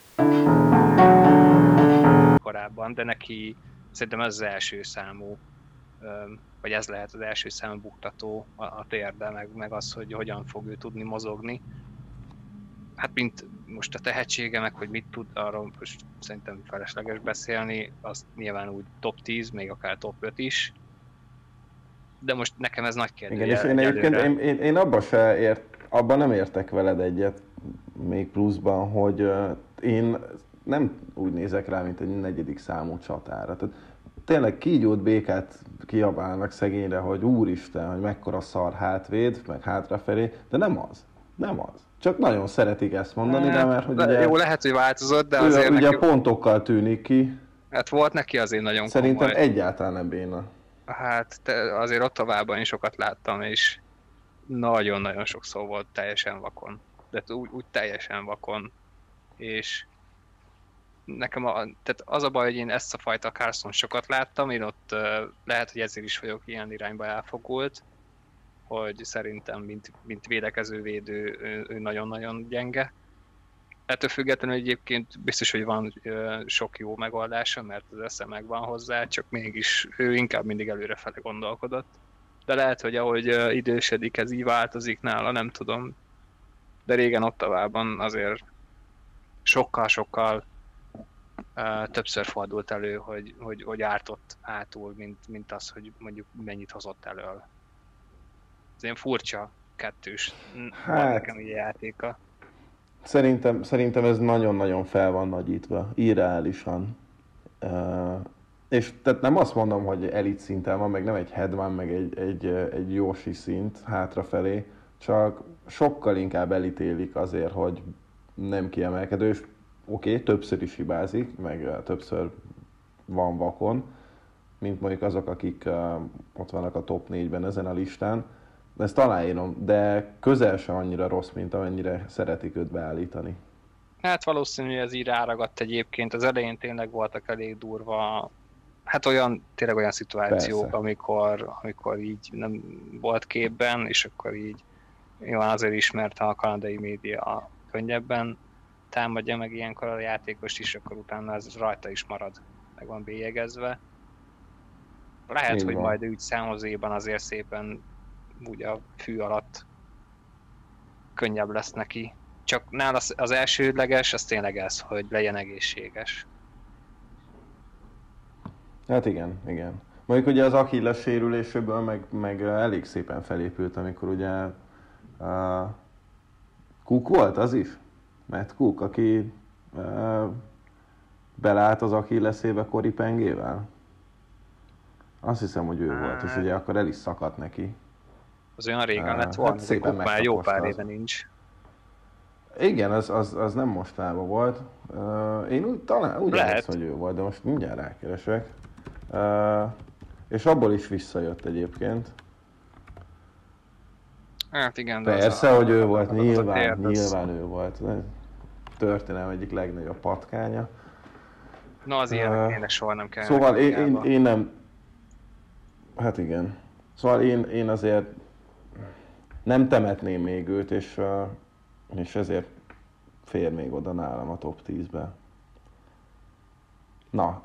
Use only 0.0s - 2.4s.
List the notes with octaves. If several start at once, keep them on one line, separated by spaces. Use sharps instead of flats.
D3 E4
E1
D2
F#3 F#4
D3
E1
D3
E1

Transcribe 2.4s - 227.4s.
korábban, de neki szerintem ez az első számú, vagy ez lehet az első számú buktató a, a térde, meg, meg az, hogy hogyan fog ő tudni mozogni. Hát mint most a tehetsége, meg hogy mit tud, arról most szerintem felesleges beszélni, az nyilván úgy top 10, még akár top 5 is. De most nekem ez nagy kérdés. Igen, és én egyébként én, én, én abban se ért, abban nem értek veled egyet még pluszban, hogy uh, én nem úgy nézek rá, mint egy negyedik számú csatára. Tehát tényleg kígyót békát kiabálnak szegényre, hogy úristen, hogy mekkora szar hátvéd, meg hátrafelé, de nem az. Nem az. Csak nagyon szeretik ezt mondani, de mert hogy de ugye, Jó, lehet, hogy változott, de ő azért ugye neki, pontokkal tűnik ki, hát volt neki azért nagyon szerintem komoly. egyáltalán nem béna. Hát te, azért ott továbbban is sokat láttam, és nagyon-nagyon sokszor volt teljesen vakon. De úgy, úgy teljesen vakon. És nekem a, tehát az a baj, hogy én ezt a fajta Carson sokat láttam, én ott uh, lehet, hogy ezért is vagyok ilyen irányba elfogult, hogy szerintem, mint, mint védekező védő, ő, ő nagyon-nagyon gyenge. Ettől függetlenül egyébként biztos, hogy van ö, sok jó megoldása, mert az esze megvan hozzá, csak mégis ő inkább mindig előrefele gondolkodott. De lehet, hogy ahogy ö, idősödik, ez így változik nála, nem tudom. De régen Ottavában azért sokkal-sokkal többször fordult elő, hogy, hogy, hogy ártott átul, mint, mint az, hogy mondjuk mennyit hozott elől. Ez ilyen furcsa kettős hát. Nekem így játéka. Szerintem, szerintem ez nagyon-nagyon fel van nagyítva, irreálisan. Uh, és tehát nem azt mondom, hogy elit szinten van, meg nem egy headman, meg egy, egy, egy Yoshi szint hátrafelé, csak sokkal inkább elítélik azért, hogy nem kiemelkedő, és oké, okay, többször is hibázik, meg többször van vakon, mint mondjuk azok, akik ott vannak a top 4-ben ezen a listán, ezt aláírom, de közel sem annyira rossz, mint amennyire szeretik őt beállítani. Hát valószínű, ez így ráragadt egyébként. Az elején tényleg voltak elég durva, hát olyan, tényleg olyan szituációk, Persze. amikor, amikor így nem volt képben, és akkor így nyilván azért ismert a kanadai média könnyebben támadja meg ilyenkor a játékost is, akkor utána ez rajta is marad, meg van bélyegezve. Lehet, Így hogy van. majd úgy számozéban azért szépen úgy a fű alatt könnyebb lesz neki. Csak nála az- az elsődleges, az tényleg ez, hogy legyen egészséges. Hát igen, igen. Mondjuk ugye az Achilles sérüléséből meg, meg elég szépen felépült, amikor ugye uh, Cook volt az is? Matt Cook, aki uh, belállt az Achillesébe Kori Pengével? Azt hiszem, hogy ő volt, és ugye akkor el is szakadt neki. Az olyan régen Á, lett hát volna, szépen hát már jó pár éve nincs. Igen, az, az, az nem mostában volt. Uh, én úgy talán úgy emlékszem, hogy ő volt, de most mindjárt rákeresek. Uh, és abból is visszajött egyébként. Hát igen, de az Persze, a- hogy ő volt, az nyilván, az- nyilván ő volt. Történelem egyik legnagyobb patkánya. Na az ilyenek Ö, tényleg soha nem kell. Szóval én, én, én nem... Hát igen. Szóval én, én azért nem temetném még őt, és, uh, és ezért fér még oda nálam a top 10-be. Na,